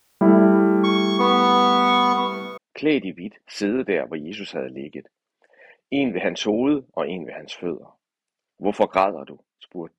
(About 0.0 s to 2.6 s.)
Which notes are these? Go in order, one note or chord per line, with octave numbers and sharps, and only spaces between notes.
G3 A3 E4
C#6
B3 C#6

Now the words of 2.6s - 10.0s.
klædt i hvidt, sidde der, hvor Jesus havde ligget. En ved hans hoved og en ved hans fødder. Hvorfor græder du? spurgte